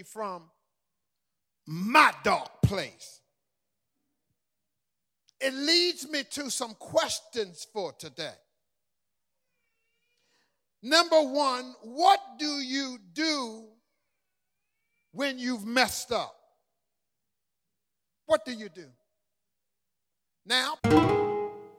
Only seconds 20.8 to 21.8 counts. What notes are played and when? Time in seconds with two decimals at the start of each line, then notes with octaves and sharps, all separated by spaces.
20.84 A#3
20.91 D#3
20.97 E4
21.03 B2
21.09 G#3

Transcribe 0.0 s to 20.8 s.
from my dark place. It leads me to some questions for today. Number one, what do you do when you've messed up? What do you do? Now,